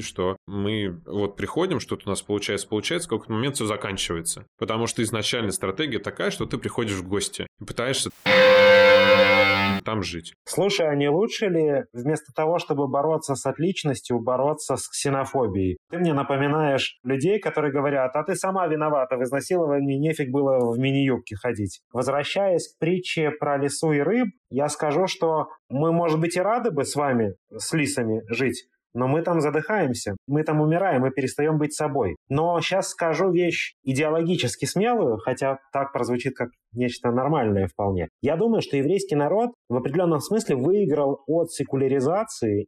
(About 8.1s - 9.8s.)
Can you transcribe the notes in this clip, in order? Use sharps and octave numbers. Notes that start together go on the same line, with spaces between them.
G2 C5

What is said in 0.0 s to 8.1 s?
что мы вот приходим, что-то у нас получается, получается, в какой-то момент все заканчивается. Потому что изначально стратегия такая такая, что ты приходишь в гости и пытаешься